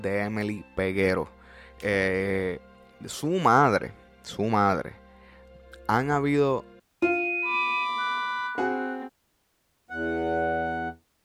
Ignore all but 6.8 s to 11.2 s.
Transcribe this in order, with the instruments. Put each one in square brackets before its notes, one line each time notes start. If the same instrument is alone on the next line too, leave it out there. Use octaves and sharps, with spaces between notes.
[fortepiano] F4 [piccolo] D#7
[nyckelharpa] B5 D6
[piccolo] F#6
[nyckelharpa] C4 [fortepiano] F#4 G#4
[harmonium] E2 F#5